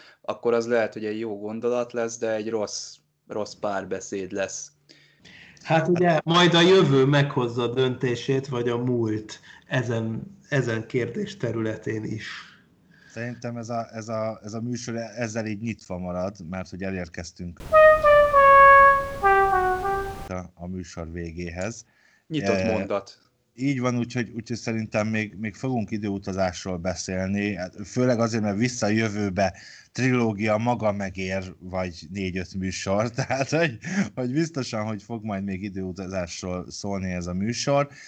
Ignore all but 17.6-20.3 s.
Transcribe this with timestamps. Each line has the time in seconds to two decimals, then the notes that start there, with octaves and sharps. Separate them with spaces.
17.72 D#5
18.03 D5
18.33 C#5
19.23 G4
19.51 F#4
19.82 G4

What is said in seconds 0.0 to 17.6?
akkor az lehet, hogy egy jó gondolat lesz, de egy rossz, rossz párbeszéd lesz. Hát ugye majd a jövő meghozza a döntését, vagy a múlt ezen, ezen kérdés területén is. Szerintem ez a, ez, a, ez a műsor ezzel így nyitva marad, mert hogy elérkeztünk